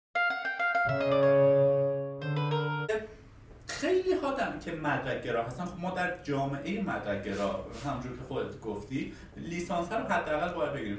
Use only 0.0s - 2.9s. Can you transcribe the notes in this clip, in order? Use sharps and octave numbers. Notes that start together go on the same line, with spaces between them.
F5
F#5
G5
F5
F5
C#3 E5
D#5
D5
C#5
D3 C5
B4
A#4